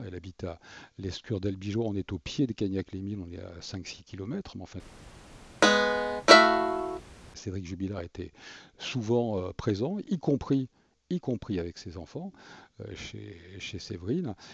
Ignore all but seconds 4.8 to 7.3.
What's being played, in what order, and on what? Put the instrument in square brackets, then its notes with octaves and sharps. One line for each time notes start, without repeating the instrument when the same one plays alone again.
[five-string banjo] G#3 B3
A3 E4 F#4 E5 F5